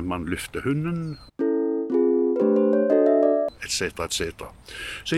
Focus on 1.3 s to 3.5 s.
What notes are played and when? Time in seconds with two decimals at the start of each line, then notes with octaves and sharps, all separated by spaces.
1.39 C#4 E4 A4
1.90 C4 F4 G#4
2.36 B4
2.40 A3 D4 G4 C5
2.56 C5
2.73 C#5
2.90 D4 F#4 A4 D#5
3.06 E5
3.23 D5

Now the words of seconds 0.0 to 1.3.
man lufte hunden,